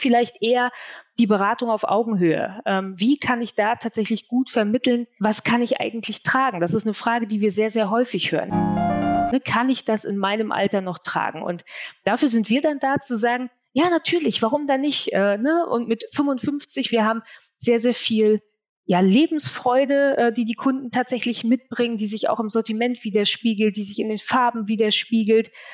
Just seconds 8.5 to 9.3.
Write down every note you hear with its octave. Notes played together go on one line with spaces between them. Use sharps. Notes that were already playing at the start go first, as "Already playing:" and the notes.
Already playing: G#2 F3 G#5
F5
D5
F5
F5